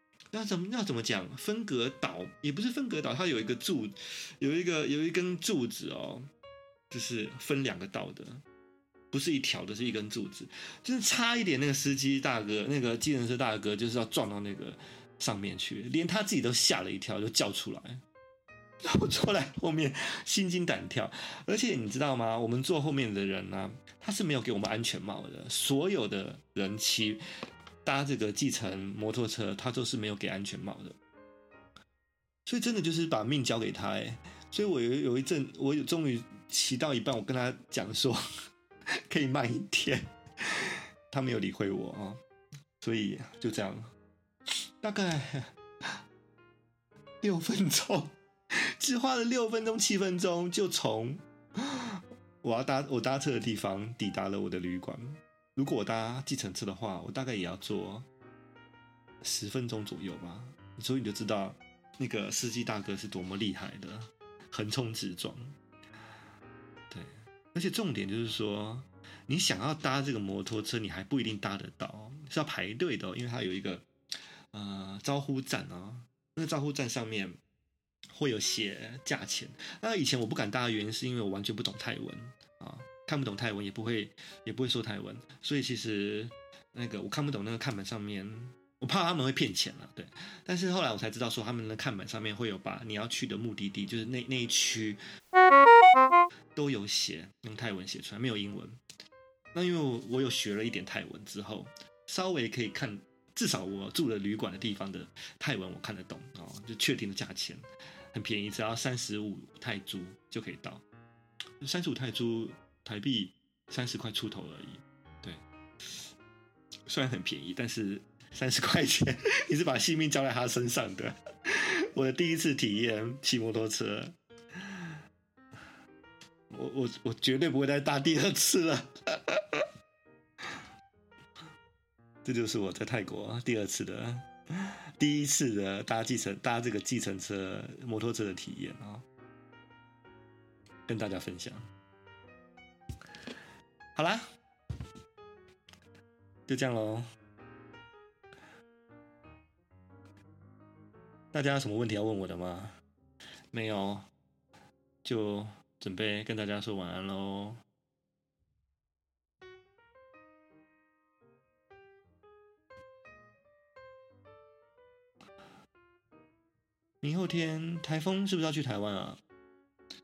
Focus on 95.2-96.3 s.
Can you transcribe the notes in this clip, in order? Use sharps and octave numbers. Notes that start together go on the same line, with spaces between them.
F#4
C#4
A#4
F#5
C4
F4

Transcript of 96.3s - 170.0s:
都有写，用泰文写出来，没有英文。那因为我我有学了一点泰文之后，稍微可以看，至少我住的旅馆的地方的泰文我看得懂哦，就确定的价钱很便宜，只要三十五泰铢就可以到，三十五泰铢台币。三十块出头而已，对，虽然很便宜，但是三十块钱，你是把性命交在他身上的。我的第一次体验骑摩托车，我我我绝对不会再搭第二次了。这就是我在泰国第二次的，第一次的搭计程搭这个计程车摩托车的体验啊，跟大家分享。好啦，就这样喽。大家有什么问题要问我的吗？没有，就准备跟大家说晚安喽。明后天台风是不是要去台湾啊？